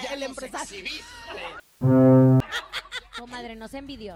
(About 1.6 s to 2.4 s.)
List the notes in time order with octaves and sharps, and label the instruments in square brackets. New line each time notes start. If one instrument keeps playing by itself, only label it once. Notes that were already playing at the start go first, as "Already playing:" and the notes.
[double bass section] C3